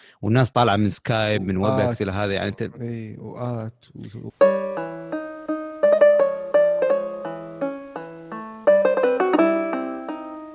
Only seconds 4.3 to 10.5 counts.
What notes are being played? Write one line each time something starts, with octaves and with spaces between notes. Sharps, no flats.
G3 C#5
E3
D#4
D#4
G#3 D5
D#5
D5
F3 C#5
F3 D5
C5
G#3 C#5
E3
C#4
E3
A3
G3 D5
C5
C5
C4 B4
F#4
D#4
G3 E4
C4
D#4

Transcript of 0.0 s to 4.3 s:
والناس طالعة من سكايب من ويب إكس إلى هذا يعني أنت إي و at و